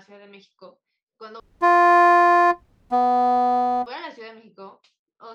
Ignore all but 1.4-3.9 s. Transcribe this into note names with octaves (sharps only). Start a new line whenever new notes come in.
F4
B3